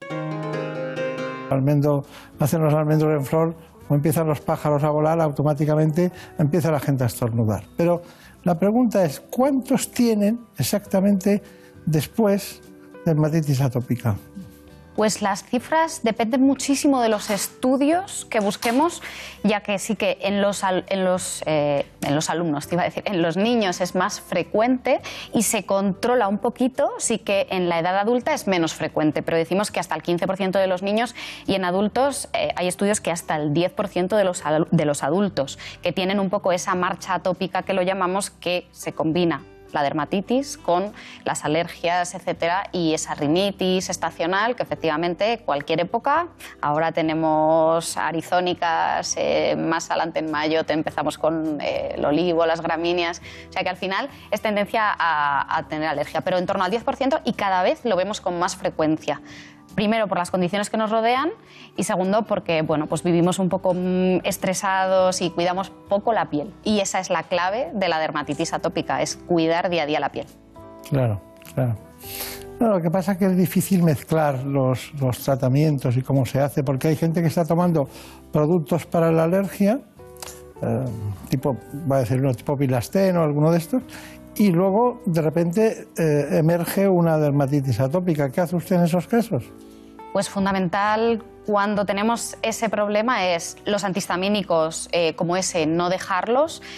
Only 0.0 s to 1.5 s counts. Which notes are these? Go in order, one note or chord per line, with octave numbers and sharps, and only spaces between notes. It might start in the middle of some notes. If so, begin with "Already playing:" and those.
C#5
D#3 A#4 C5
G#3
A4
C3 G#4 A#4
C3
C3 A#4 C5
C3 A#4 C5